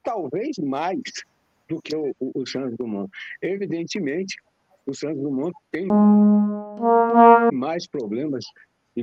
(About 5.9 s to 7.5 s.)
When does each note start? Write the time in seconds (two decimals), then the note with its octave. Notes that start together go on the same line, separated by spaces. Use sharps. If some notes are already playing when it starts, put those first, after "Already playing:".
Already playing: G#3
6.80 A#3
7.13 A#3